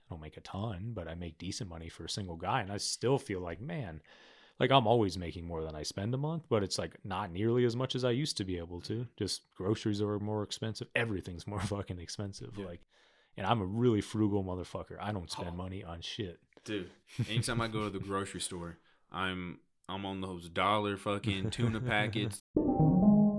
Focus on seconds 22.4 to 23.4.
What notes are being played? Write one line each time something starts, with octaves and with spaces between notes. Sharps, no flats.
D4
C4
D#3
F#3
G#3